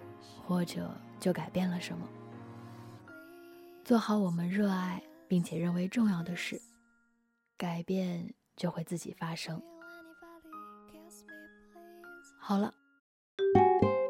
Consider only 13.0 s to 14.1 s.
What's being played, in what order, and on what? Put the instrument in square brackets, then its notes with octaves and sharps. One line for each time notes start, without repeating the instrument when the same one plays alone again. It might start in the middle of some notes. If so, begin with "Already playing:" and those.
[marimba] G4
[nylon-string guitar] F#4 [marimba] G5 G#5
[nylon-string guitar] C5